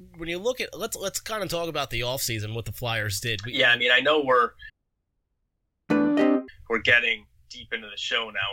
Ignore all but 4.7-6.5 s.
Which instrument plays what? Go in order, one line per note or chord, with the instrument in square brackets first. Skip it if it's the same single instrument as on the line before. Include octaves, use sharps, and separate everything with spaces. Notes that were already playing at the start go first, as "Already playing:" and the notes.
[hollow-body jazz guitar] E2 A3 B4 [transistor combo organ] D4
[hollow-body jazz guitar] C4 G4 D#5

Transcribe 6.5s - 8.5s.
we're getting deep into the show now.